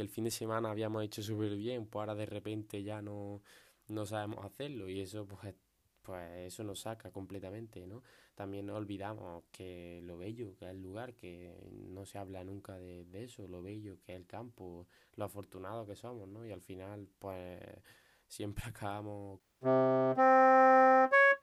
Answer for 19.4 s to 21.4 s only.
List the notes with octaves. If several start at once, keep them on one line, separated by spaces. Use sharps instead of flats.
C3
C4
C#5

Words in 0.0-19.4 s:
el fin de semana habíamos hecho súper bien, pues ahora de repente ya no, no sabemos hacerlo y eso pues pues eso nos saca completamente, ¿no? También olvidamos que lo bello que es el lugar, que no se habla nunca de, de eso, lo bello que es el campo, lo afortunado que somos, ¿no? Y al final, pues siempre acabamos